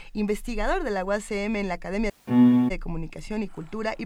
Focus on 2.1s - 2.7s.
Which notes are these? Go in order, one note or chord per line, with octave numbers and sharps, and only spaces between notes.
B2